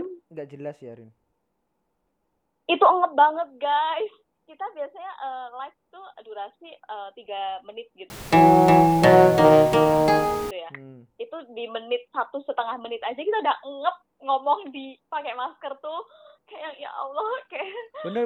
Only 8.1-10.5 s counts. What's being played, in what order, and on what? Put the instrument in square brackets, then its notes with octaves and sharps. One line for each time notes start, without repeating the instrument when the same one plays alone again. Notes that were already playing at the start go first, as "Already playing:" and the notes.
[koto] E3 [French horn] F#3
[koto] E3
[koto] B2 [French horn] F#3
[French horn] D#3 [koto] A#3
[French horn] D#3 [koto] A#3
[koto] G#4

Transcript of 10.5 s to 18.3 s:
ya. Hmm. Itu di menit satu setengah menit aja kita udah ngep ngomong di pakai masker tuh kayak ya Allah kayak. Bener